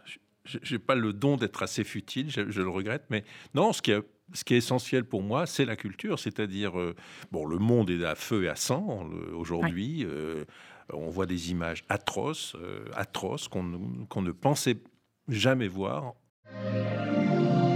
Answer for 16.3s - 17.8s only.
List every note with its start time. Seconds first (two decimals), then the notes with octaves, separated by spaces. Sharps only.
16.43 A2 G3 C4 C5 D#5
16.73 D#3 A3 D4 D5 F5
17.04 D3 G3 A#3 D4 F4
17.34 C3 F3 C4 F4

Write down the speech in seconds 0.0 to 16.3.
j'ai pas le don d'être assez futile, je, le regrette, mais non, ce qui est ce qui est essentiel pour moi, c'est la culture, c'est-à-dire, euh, bon, le monde est à feu et à sang aujourd'hui. Euh, on voit des images atroces, euh, atroces qu'on ne pensait jamais voir